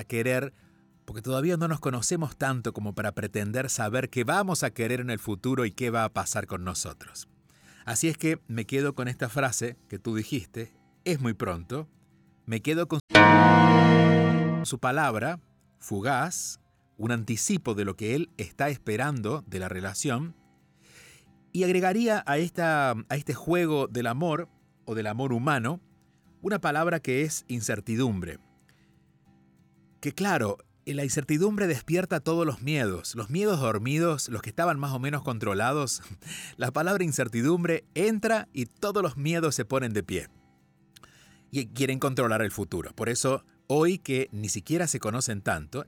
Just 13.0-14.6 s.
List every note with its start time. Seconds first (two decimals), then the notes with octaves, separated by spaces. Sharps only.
13.15 G#2 E3 A#3 A#4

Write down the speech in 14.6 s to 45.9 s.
su palabra, fugaz, un anticipo de lo que él está esperando de la relación, y agregaría a, esta, a este juego del amor o del amor humano una palabra que es incertidumbre. Que claro, la incertidumbre despierta todos los miedos, los miedos dormidos, los que estaban más o menos controlados. La palabra incertidumbre entra y todos los miedos se ponen de pie. Y quieren controlar el futuro. Por eso, hoy que ni siquiera se conocen tanto,